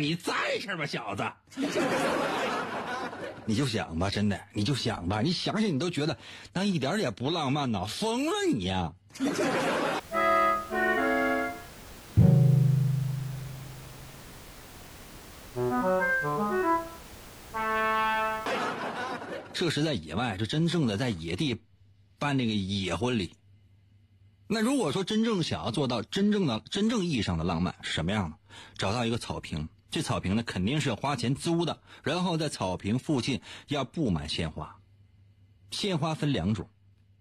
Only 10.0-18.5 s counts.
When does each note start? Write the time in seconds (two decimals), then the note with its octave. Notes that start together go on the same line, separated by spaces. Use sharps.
10.12 F#3 G#3 E4 G#4 D#5 E5
10.71 D3 A3 F4 F#4
10.96 A3 C4 E4 C#5 F5
12.17 G#2 C3 D#3 F#3
15.55 B2
15.70 B3
15.82 F#3
16.01 C5
16.22 D3
16.38 G#3
16.50 F#4
16.63 E4
17.55 A3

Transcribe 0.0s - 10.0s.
你在这吧，小子！你就想吧，真的，你就想吧，你想想，你都觉得那一点也不浪漫呐，疯了你呀！